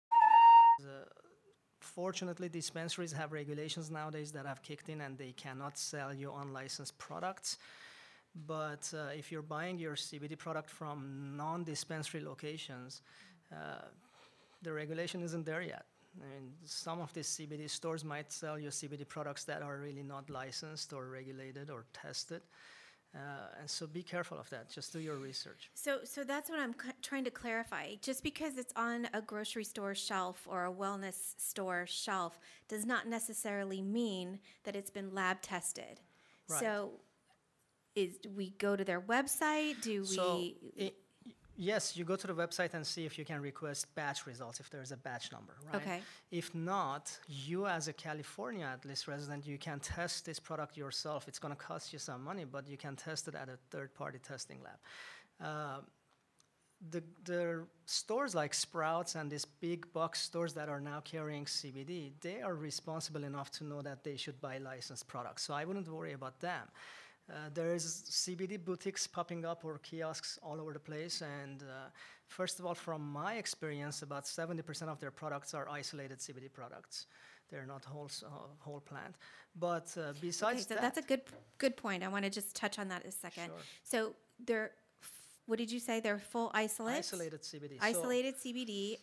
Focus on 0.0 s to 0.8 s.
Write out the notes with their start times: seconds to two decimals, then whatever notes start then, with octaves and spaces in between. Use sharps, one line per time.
0.12 A#5
0.20 A5
0.28 A#5